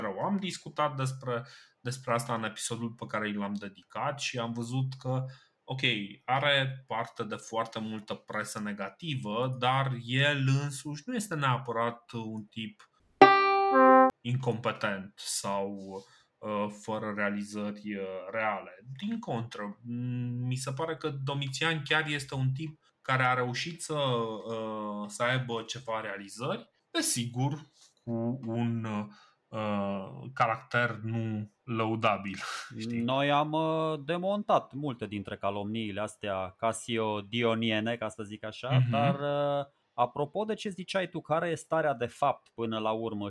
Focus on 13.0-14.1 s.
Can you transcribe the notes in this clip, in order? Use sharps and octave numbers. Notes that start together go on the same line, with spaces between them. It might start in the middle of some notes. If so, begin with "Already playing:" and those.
G4
C4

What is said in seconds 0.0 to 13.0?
rău. Am discutat despre, despre asta în episodul pe care l-am dedicat și am văzut că ok, are parte de foarte multă presă negativă, dar el însuși nu este neapărat un tip